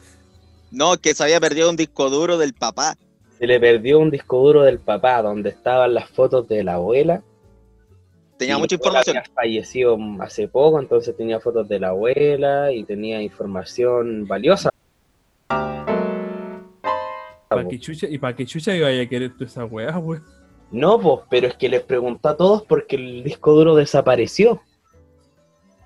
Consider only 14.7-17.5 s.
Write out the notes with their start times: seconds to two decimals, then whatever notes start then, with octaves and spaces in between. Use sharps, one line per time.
15.50 D2 G4 E5 A#5 D6 F6
15.87 F#3 G#3 A#3 A4 E5
16.84 C5 D#5 A5 B5 C6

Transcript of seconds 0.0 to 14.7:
No, que se había perdido un disco duro del papá. Se le perdió un disco duro del papá donde estaban las fotos de la abuela. Tenía mucha información. había fallecido hace poco, entonces tenía fotos de la abuela y tenía información valiosa.